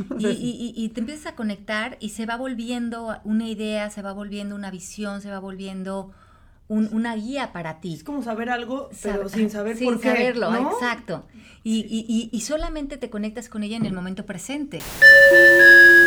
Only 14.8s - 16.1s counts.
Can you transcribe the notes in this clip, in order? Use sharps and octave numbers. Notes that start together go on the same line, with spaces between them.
C#5 A6
F4
F4 G#6
F4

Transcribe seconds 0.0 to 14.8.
Y, y, y, te empiezas a conectar y se va volviendo una idea, se va volviendo una visión, se va volviendo una guía para ti. Es como saber algo, pero sin saber sin por qué. saberlo, exacto. Y, y, solamente te conectas con ella en el momento presente.